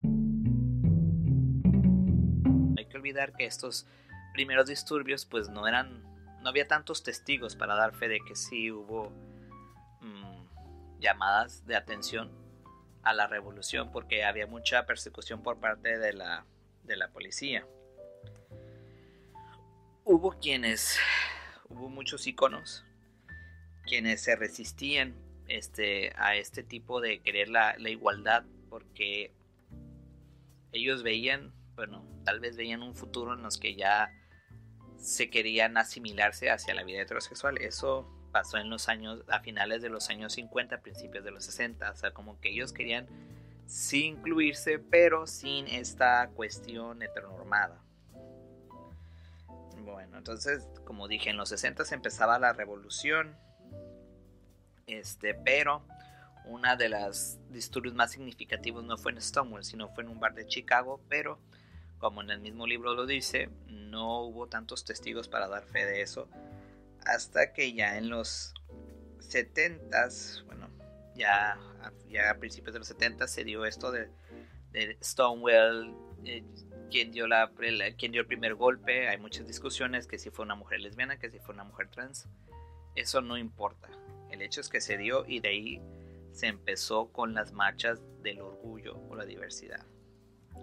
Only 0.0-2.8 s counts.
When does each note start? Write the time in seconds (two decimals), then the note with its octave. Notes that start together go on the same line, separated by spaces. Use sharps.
0.03 F#1 F#2 D3 A3
0.44 B1 B2
0.84 G1 F#2 D3 E3
1.25 D2 C3
1.64 D2 C3 F#3
1.73 G3
1.84 F#3
2.04 F#1 E2 B2
2.46 E1 E2 D3 C4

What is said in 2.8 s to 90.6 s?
hay que olvidar que estos primeros disturbios pues no eran, no había tantos testigos para dar fe de que sí hubo llamadas de atención a la revolución porque había mucha persecución por parte de la, de la policía. Hubo quienes, hubo muchos iconos quienes se resistían este, a este tipo de querer la, la igualdad porque ellos veían, bueno, tal vez veían un futuro en los que ya se querían asimilarse hacia la vida heterosexual. Eso pasó en los años, a finales de los años 50, principios de los 60, o sea, como que ellos querían sí incluirse, pero sin esta cuestión heteronormada. Bueno, entonces, como dije, en los 60 se empezaba la revolución, este, pero una de las disturbios más significativos no fue en Stonewall, sino fue en un bar de Chicago, pero como en el mismo libro lo dice, no hubo tantos testigos para dar fe de eso hasta que ya en los 70s, bueno, ya, ya a principios de los 70 se dio esto de, Stonewall, eh, quien, dio la, quien dio el primer golpe, hay muchas discusiones que si fue una mujer lesbiana, que si fue una mujer trans, eso no importa, el hecho es que se dio y de ahí se empezó con las marchas del orgullo o la diversidad.